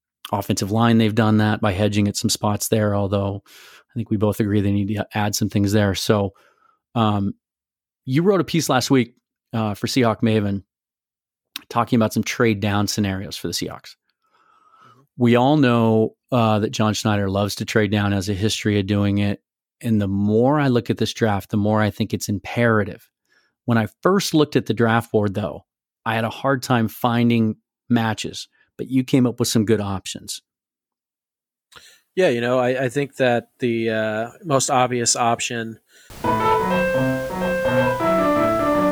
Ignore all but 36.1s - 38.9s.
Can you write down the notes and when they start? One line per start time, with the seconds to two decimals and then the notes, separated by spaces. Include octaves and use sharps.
36.24 A2 B4
36.40 A4
36.48 B4
36.60 F#3
36.70 C5
36.94 C3 C5
37.30 F#3
37.41 C5
37.65 B2 C5
37.77 C5
37.82 B4
38.00 F#3 E4
38.18 D4
38.35 A2 E4
38.59 D4
38.71 F#3 D4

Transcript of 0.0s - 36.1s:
offensive line, they've done that by hedging at some spots there, although I think we both agree they need to add some things there. So, um, you wrote a piece last week uh, for Seahawk Maven talking about some trade down scenarios for the Seahawks. Mm-hmm. We all know uh, that John Schneider loves to trade down, has a history of doing it. And the more I look at this draft, the more I think it's imperative. When I first looked at the draft board, though, I had a hard time finding matches, but you came up with some good options. Yeah, you know, I, I think that the uh, most obvious option